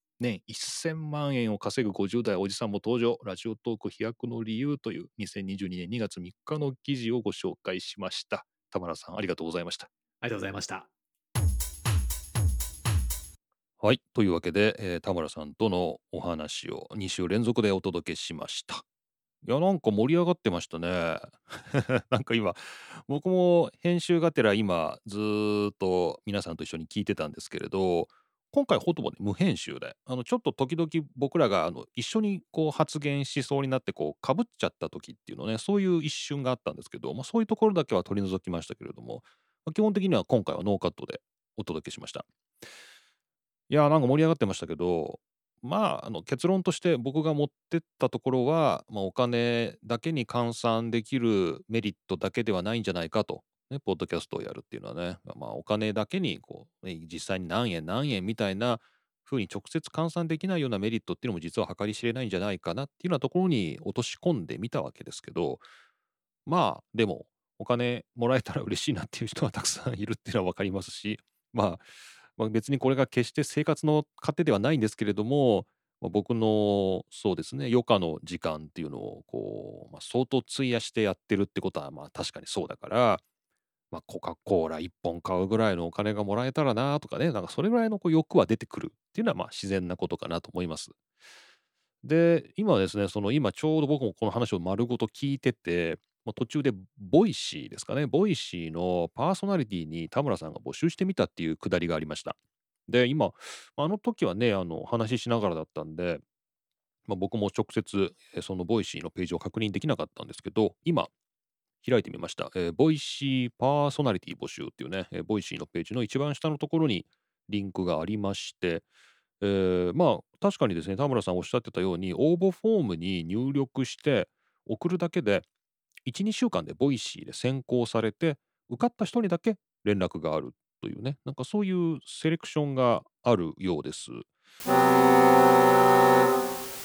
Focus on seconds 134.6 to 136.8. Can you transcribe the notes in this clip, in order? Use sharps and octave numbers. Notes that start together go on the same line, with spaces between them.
C3 F#3 B3 C4